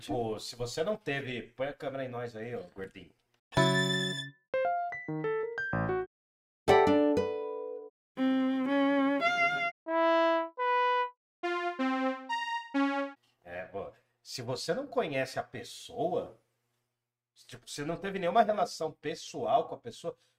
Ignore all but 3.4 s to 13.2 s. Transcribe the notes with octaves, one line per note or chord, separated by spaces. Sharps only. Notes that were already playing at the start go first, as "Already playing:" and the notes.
C#3 F#3 E4 A6
C5
F5
B6
D#3
A4
A#4
G6
A1
F#4
G4 A4 D5 E5 F#5 B5
D4
B4
C4
C#4
F5
E4
B4
F4
C4
A#5
C#4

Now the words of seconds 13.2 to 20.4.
É, pô, se você não conhece a pessoa, tipo, você não teve nenhuma relação pessoal com a pessoa,